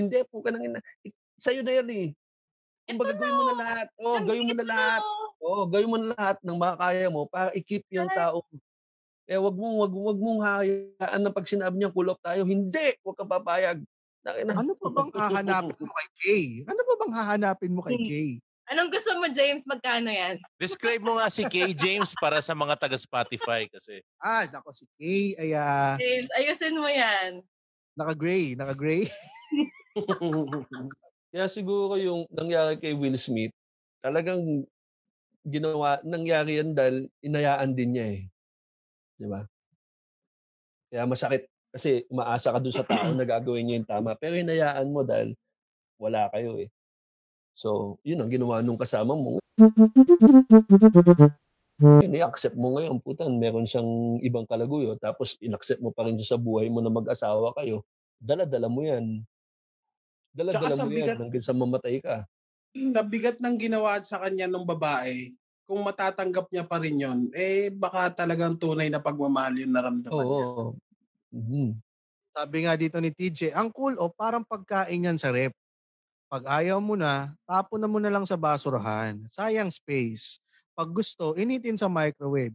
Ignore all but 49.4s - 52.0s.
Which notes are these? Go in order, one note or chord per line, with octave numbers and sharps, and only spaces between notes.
A3
A3
C4
F4
A3
D4
C4
A3
G3
A3
F3
F3
D3
D3